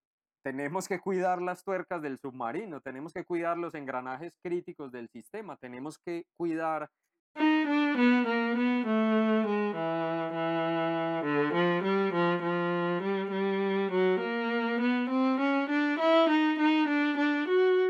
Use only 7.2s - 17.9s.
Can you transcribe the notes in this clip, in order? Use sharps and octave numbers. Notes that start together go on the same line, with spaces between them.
D#4
D4
B3
A#3
B3
A3
G#3
E3
E3
D3
F3
G3
F3
F3
G3
G3
F#3
A#3
B3
C4
C#4
D4
E4
D#4
D#4
D4
D4
F#4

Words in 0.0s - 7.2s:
tenemos que cuidar las tuercas del submarino, tenemos que cuidar los engranajes críticos del sistema, tenemos que cuidar,